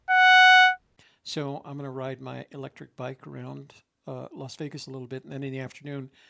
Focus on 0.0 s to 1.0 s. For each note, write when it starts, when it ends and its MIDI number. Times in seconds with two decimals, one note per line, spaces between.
0.10 0.71 78